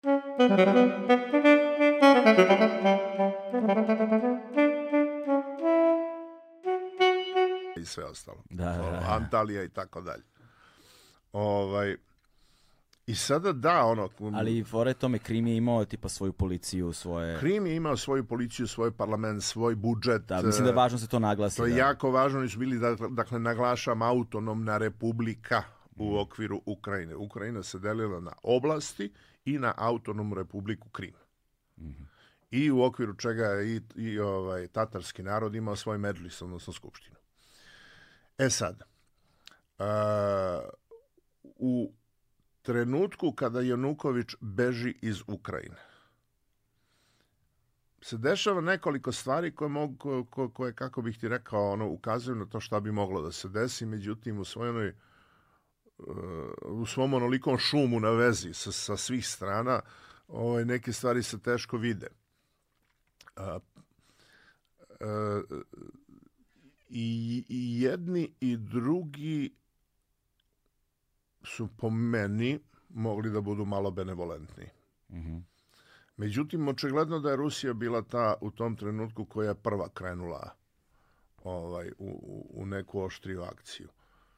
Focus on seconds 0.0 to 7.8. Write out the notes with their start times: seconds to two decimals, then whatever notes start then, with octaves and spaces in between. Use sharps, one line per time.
0.05 C#4
0.39 B3
0.49 G3
0.57 F#3
0.66 G3
0.74 B3
1.09 B3
1.33 D4
1.43 D4
1.79 D4
2.02 C#4
2.14 B3
2.25 A3
2.37 F#3
2.49 G3
2.60 A3
2.84 G3
3.18 G3
3.53 B3
3.61 A3
3.68 G3
3.75 A3
3.88 A3
3.99 A3
4.11 A3
4.22 B3
4.56 D4
4.92 D4
5.27 C#4
5.61 E4
6.66 F#4
7.00 F#4
7.35 F#4